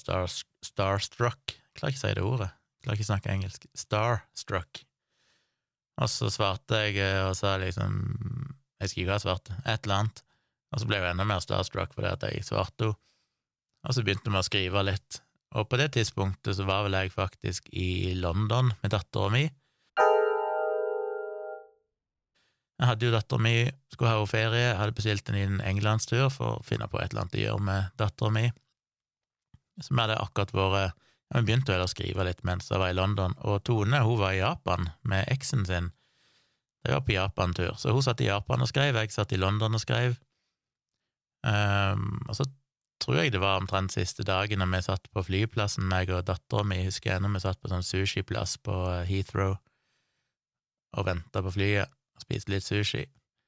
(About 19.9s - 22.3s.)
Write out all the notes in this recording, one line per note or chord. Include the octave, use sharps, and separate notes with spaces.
G#4 A4 B4 D#5 G5 F6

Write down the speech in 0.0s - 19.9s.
star, starstruck. Jeg klarer ikke å si det ordet. Jeg klarer ikke å snakke engelsk. Starstruck. Og så svarte jeg eh, og sa liksom Jeg skal ikke ha svart. Et eller annet. Og så ble jeg enda mer starstruck fordi at jeg svarte henne. Og så begynte vi å skrive litt. Og på det tidspunktet så var vel jeg faktisk i London med dattera mi.